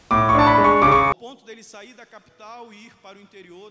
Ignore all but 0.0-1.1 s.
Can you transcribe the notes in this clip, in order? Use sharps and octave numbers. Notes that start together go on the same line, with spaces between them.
A2 D6
C#6
D4 A5
B5
G#3
C#6
C#3 D6
C#6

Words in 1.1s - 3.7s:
ponto dele sair da capital e ir para o interior